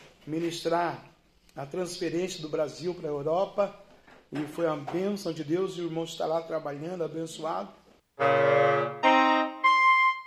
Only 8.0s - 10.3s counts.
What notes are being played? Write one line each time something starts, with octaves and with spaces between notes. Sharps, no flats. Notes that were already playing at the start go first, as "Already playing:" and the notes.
A#2 C#3
C4 D#4 A#5
C6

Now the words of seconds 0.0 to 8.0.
ministrar a transferência do Brasil para a Europa. E foi a bênção de Deus e o irmão está lá trabalhando, abençoado.